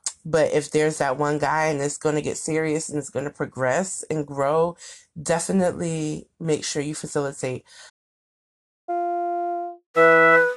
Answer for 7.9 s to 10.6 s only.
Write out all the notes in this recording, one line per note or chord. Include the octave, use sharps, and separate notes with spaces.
F4
E3 B4 E5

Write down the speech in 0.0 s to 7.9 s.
but if there's that one guy and it's going to get serious and it's going to progress and grow, definitely make sure you facilitate